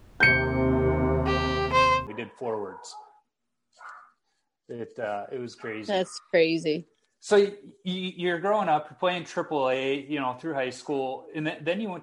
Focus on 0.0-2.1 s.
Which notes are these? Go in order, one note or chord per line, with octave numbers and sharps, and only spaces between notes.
D#2 C3 G6 C#7
G4
C5